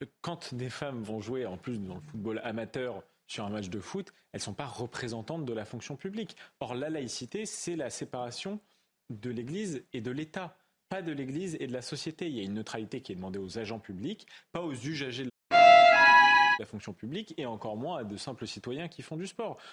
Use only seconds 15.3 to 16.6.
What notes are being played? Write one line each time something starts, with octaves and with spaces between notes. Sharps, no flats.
E5 F5
G#5 B5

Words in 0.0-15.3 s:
quand des femmes vont jouer, en plus dans le football amateur, sur un match de foot, elles ne sont pas représentantes de la fonction publique. Or, la laïcité, c'est la séparation de l'Église et de l'État pas de l'Église et de la société. Il y a une neutralité qui est demandée aux agents publics, pas aux usagers de